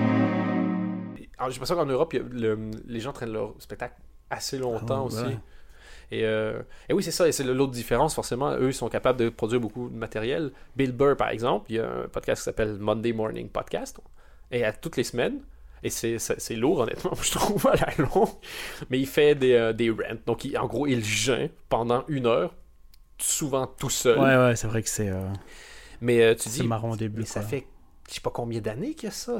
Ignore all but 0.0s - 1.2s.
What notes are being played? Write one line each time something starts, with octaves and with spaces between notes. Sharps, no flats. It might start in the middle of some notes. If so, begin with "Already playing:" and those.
Already playing: A2 F#3 C4 D#4